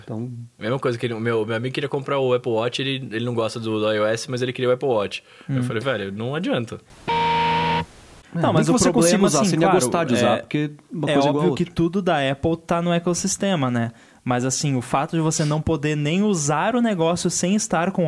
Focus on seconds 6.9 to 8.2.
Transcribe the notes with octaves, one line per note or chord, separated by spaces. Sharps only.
E2 A#4